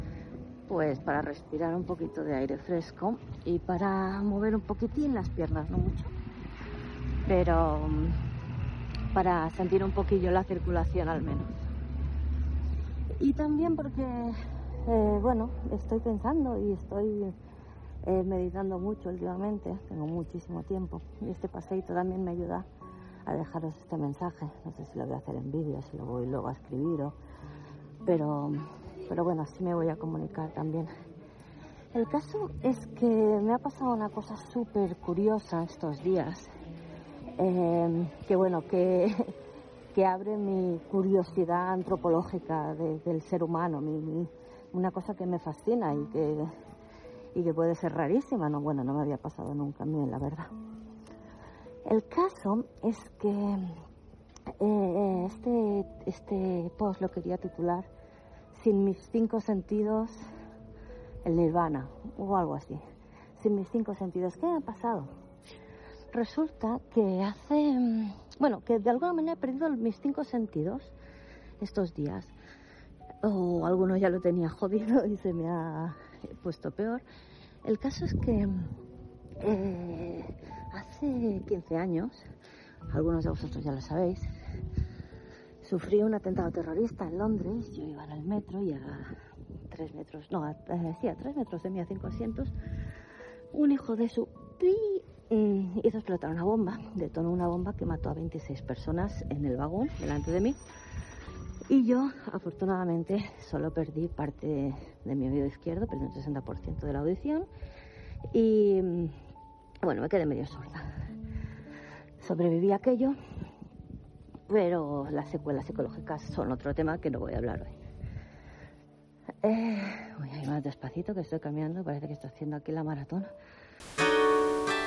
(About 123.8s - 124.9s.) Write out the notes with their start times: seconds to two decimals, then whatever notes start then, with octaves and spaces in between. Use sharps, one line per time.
123.98 D4 D#4 F#4 A4 C#5 D#5
124.67 G4 E5 A5